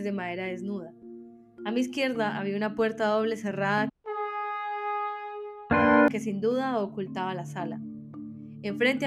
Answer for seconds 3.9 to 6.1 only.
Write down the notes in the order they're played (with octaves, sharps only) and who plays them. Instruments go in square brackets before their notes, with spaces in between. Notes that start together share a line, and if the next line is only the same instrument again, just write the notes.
[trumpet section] G#4
[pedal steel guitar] A#3 D4 B4 [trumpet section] G5 A5 C6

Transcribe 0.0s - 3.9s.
de madera desnuda. A mi izquierda había una puerta doble cerrada